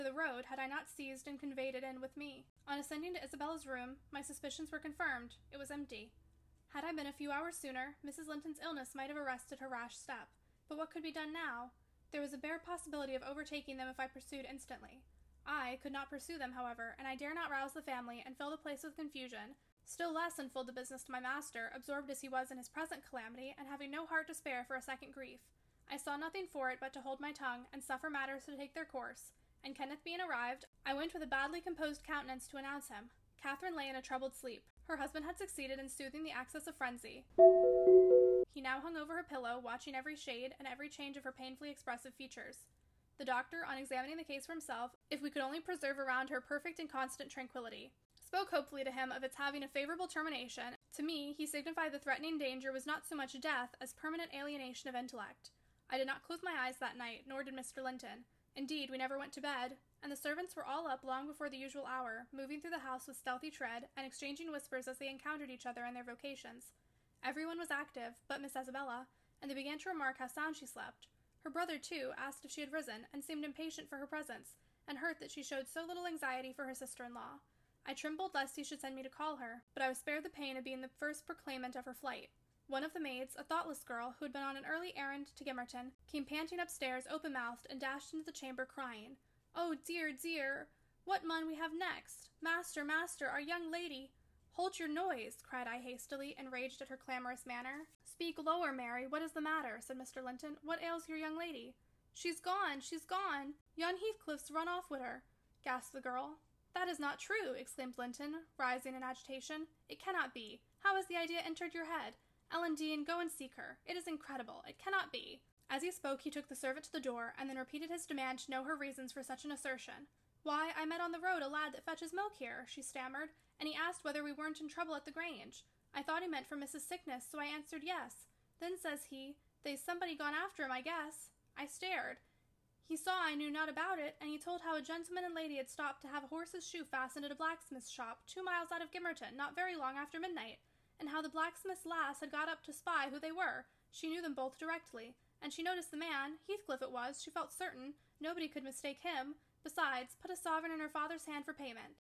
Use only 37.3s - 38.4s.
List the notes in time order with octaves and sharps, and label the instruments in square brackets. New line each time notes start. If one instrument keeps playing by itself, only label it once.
[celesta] F#4 E5
B4
F#4
B4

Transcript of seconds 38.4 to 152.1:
He now hung over her pillow, watching every shade and every change of her painfully expressive features. The doctor, on examining the case for himself, if we could only preserve around her perfect and constant tranquillity, spoke hopefully to him of its having a favorable termination, to me, he signified the threatening danger was not so much death as permanent alienation of intellect. I did not close my eyes that night, nor did Mr. Linton. Indeed, we never went to bed, and the servants were all up long before the usual hour, moving through the house with stealthy tread, and exchanging whispers as they encountered each other in their vocations. Everyone was active, but Miss Isabella, and they began to remark how sound she slept. Her brother, too, asked if she had risen, and seemed impatient for her presence, and hurt that she showed so little anxiety for her sister in law. I trembled lest he should send me to call her, but I was spared the pain of being the first proclaimant of her flight. One of the maids, a thoughtless girl who had been on an early errand to Gimmerton, came panting upstairs, open mouthed, and dashed into the chamber crying, Oh, dear, dear! What mun we have next? Master, master, our young lady! Hold your noise, cried I hastily, enraged at her clamorous manner. Speak lower, Mary. What is the matter? said Mr. Linton. What ails your young lady? She's gone, she's gone. Yon Heathcliff's run off with her, gasped the girl. That is not true, exclaimed Linton, rising in agitation. It cannot be. How has the idea entered your head? Ellen Dean, go and seek her. It is incredible. It cannot be. As he spoke, he took the servant to the door, and then repeated his demand to know her reasons for such an assertion. Why, I met on the road a lad that fetches milk here, she stammered, and he asked whether we weren't in trouble at the Grange. I thought he meant for Mrs. Sickness, so I answered yes. Then says he, They's somebody gone after him, I guess. I stared. He saw I knew not about it, and he told how a gentleman and lady had stopped to have a horse's shoe fastened at a blacksmith's shop two miles out of Gimmerton not very long after midnight, and how the blacksmith's lass had got up to spy who they were. She knew them both directly, and she noticed the man, Heathcliff it was, she felt certain, nobody could mistake him, besides, put a sovereign in her father's hand for payment.